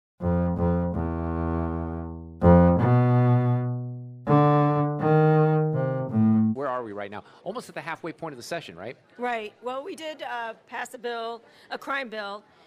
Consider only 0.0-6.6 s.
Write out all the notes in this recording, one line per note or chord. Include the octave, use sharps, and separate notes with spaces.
F2
F2
E2
F2
B2
D3
D#3
C3
A2